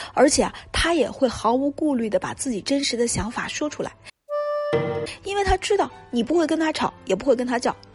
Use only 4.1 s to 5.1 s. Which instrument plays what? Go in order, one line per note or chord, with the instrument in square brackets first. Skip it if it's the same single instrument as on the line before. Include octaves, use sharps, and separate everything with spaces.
[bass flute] D5
[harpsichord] D#3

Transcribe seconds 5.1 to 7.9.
因为他知道你不会跟他吵，也不会跟他叫，